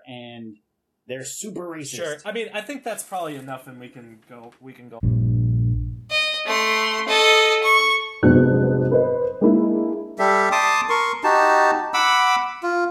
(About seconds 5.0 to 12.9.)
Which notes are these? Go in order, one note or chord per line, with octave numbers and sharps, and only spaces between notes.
A#1 G2
D#5
A3 C6
A4 D#5
C#6
F1 G#2 F#3 B3 D4 F#6
B4 C5 D#5
G#3 A#3 D4 E4
G3 G4 A4 E5
A5 C6 D6 D#6
A#4 C6 C#6
D#4 F#4 G4 A5
F#5 B5 D6 E6
F4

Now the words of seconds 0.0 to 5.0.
and they're super racist. Sure. I mean, I think that's probably enough, and we can go. We can go